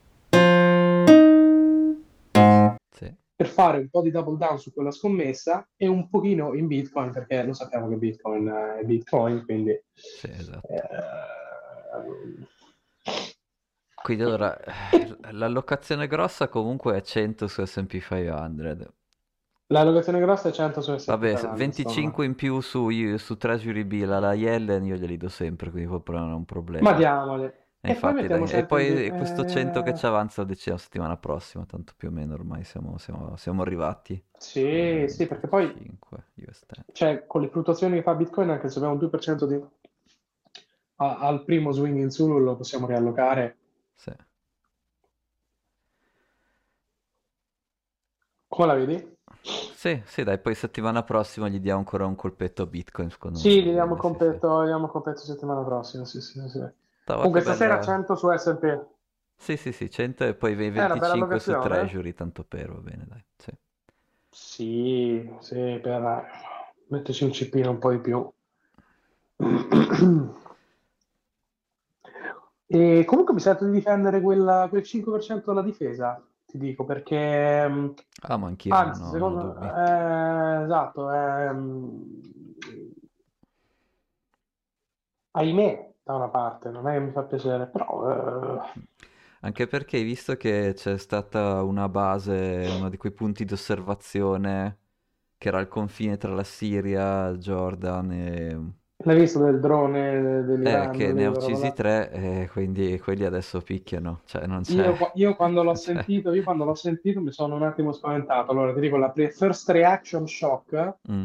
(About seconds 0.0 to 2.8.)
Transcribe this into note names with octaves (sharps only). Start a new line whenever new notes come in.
F3
D#4
G#2